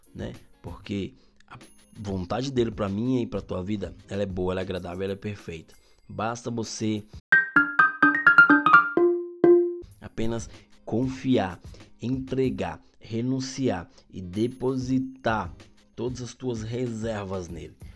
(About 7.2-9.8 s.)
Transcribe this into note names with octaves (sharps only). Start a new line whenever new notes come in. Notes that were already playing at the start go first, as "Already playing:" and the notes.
G6 A#6
D4 F6 G#6
D#6 G6
D4 D#6 G6
A#6
F6 G#6
F6
D4 D#6 G6
D#6
D6 F6
F4
F4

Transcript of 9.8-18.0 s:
apenas confiar, entregar, renunciar e depositar todas as tuas reservas nele.